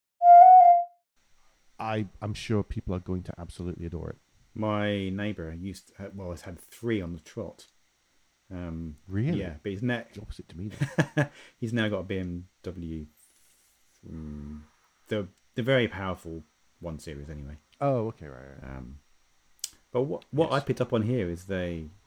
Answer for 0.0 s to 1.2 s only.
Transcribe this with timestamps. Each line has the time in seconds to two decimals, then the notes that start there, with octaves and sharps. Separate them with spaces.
0.22 F5
0.41 F#5
0.60 F5